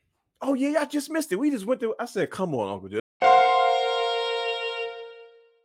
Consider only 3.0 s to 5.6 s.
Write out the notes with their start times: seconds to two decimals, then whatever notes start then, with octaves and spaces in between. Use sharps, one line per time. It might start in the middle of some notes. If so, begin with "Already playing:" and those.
3.22 A#4 C5 F5 F#5 C6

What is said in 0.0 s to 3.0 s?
Oh yeah, y'all just missed it. We just went through. I said, come on, Uncle Joe.